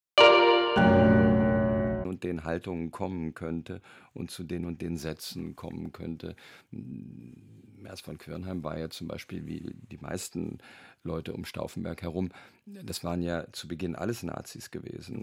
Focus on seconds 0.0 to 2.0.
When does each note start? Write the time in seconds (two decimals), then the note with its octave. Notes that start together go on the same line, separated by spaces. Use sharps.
0.18 F4 G4 A#4 D5 C6
0.76 F1 A#1 F#2 G5 F#6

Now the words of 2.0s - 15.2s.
und den Haltungen kommen könnte und zu den und den Sätzen kommen könnte. Mers von Quirnheim war ja zum Beispiel wie die meisten Leute um Stauffenberg herum, das waren ja zu Beginn alles Nazis gewesen.